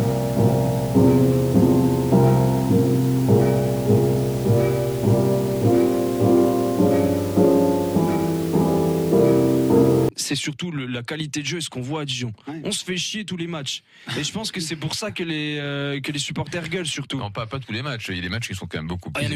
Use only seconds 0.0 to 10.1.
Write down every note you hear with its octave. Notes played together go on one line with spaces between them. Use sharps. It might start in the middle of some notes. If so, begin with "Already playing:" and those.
Already playing: C2 A#2 F3
C2 A#2 F3
E2 C3 F3 C4
E2 C3 F3 C4
C2 C3 F3 A#3
C2 C3 F3 A#3
C2 A#2 G#3
C2 A#2 G#3
C2 A#2 G3
C2 A#2 G3
A#2 G3 C4 F4
A#2 G3 C4 F4
G2 F3 G#3 C#4
G2 F3 G#3 C#4
F2 E3 G3
F2 E3 G3
F2 C3 G3 A#3 E4
F2 C3 G3 A#3 E4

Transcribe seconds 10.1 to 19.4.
C'est surtout le- la qualité de jeu, et ce qu'on voit à Dijon. On se fait chier tous les matchs. Et je pense que c'est pour ça que les euh, que les supporters gueulent surtout. Non, pas, pas tous les matchs. Il y a des matchs qui sont quand même beaucoup Ah, plus il y en